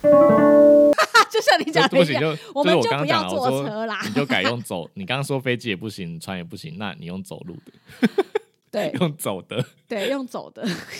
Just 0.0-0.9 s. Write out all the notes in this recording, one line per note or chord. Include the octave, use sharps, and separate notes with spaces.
D4
C#4
E4
A3
D4